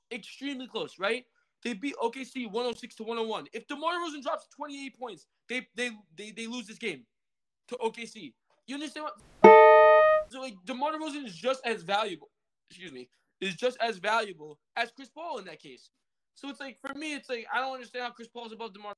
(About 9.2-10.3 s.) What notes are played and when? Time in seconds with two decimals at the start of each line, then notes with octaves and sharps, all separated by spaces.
9.44 A4 D#5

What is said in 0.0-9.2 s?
Extremely close, right? They beat OKC 106 to 101. If DeMar DeRozan drops 28 points, they they they, they lose this game to OKC. You understand what?